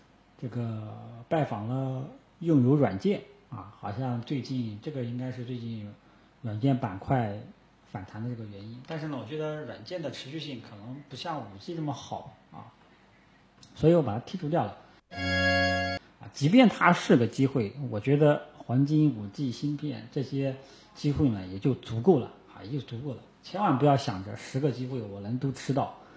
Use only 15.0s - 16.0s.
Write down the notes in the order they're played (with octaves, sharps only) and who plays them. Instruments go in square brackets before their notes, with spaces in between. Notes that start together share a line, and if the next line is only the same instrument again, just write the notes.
[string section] F#2 C#4 F5 G#6 C#7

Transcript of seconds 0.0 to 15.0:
这个拜访了用友软件啊，好像最近这个应该是最近软件板块。反弹的这个原因，但是呢，我觉得软件的持续性可能不像五 G 这么好啊，所以我把它剔除掉了